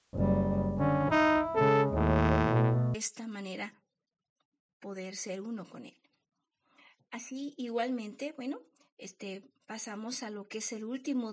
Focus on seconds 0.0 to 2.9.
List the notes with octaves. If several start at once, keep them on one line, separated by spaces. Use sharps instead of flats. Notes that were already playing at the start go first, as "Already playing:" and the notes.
F#1 G3
D3 C#4
D#4 E4
C#3 G#3 A4
D#2 A2
B2 A3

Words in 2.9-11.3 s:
esta manera poder ser uno con Él. Así igualmente, bueno, este, pasamos a lo que es el último